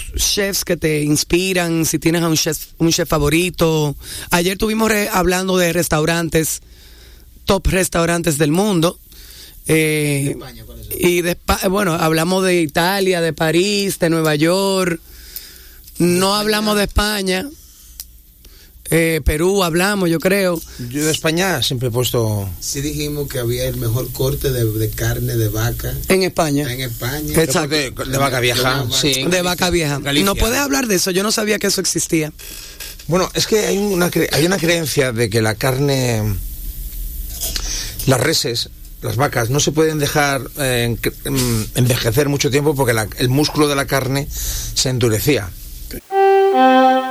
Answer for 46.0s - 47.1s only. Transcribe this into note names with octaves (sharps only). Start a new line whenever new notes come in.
G4
C4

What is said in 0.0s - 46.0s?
chefs que te inspiran, si tienes a un chef, un chef favorito. Ayer estuvimos re- hablando de restaurantes, top restaurantes del mundo. Eh, y de bueno, hablamos de Italia, de París, de Nueva York. No hablamos de España. Eh, Perú hablamos, yo creo. Yo de España siempre he puesto. Sí dijimos que había el mejor corte de, de carne de vaca En España. en España. Exacto. De, de vaca vieja. Sí. De vaca vieja. Galicia. ¿No puedes hablar de eso? Yo no sabía que eso existía. Bueno, es que hay una, cre- hay una creencia de que la carne, las reses, las vacas, no se pueden dejar eh, en- em, envejecer mucho tiempo porque la- el músculo de la carne se endurecía.